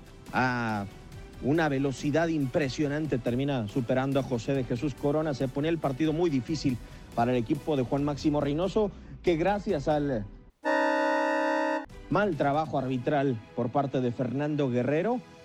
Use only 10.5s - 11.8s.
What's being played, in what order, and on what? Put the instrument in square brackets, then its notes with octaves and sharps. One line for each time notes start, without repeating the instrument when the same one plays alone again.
[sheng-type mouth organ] C#4 D#4 B4 A5 A#5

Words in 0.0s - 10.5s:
a una velocidad impresionante termina superando a José de Jesús Corona. Se pone el partido muy difícil para el equipo de Juan Máximo Reynoso, que gracias al